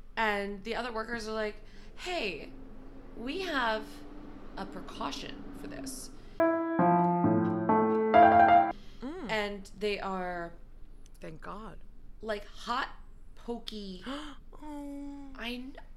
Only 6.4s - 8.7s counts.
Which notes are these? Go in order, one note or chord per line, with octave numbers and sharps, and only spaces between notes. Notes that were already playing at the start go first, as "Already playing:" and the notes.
Already playing: E4
F3
A2
A3
E4 F5
G5
F5
G5
F5